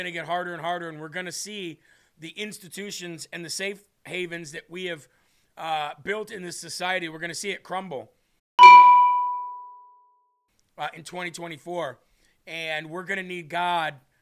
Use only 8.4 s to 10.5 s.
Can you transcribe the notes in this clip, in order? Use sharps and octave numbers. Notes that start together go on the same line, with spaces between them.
B5 D7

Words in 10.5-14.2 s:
uh, in 2024. And we're going to need God